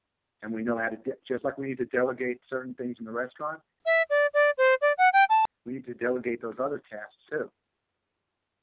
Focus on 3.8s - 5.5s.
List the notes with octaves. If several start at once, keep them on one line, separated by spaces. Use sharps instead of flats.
E5
D5
D5
C5
D5
F#5
G5
A5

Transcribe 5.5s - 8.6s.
we need to delegate those other tasks too.